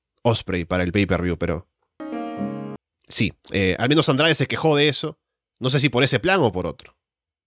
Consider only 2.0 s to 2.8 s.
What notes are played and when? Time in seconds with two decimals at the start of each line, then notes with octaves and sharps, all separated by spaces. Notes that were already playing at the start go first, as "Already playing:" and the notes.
Already playing: C#4 D#4
2.12 A#3
2.36 C#3 G#3 C#4